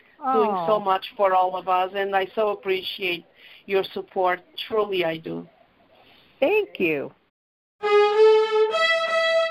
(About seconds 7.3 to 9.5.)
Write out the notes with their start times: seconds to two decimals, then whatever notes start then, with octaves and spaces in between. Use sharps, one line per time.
7.84 G#4
8.15 A4
8.72 E5
9.09 E5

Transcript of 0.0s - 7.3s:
oh. doing so oh. much for all of us, and I so appreciate your support. Truly, I do. Thank you.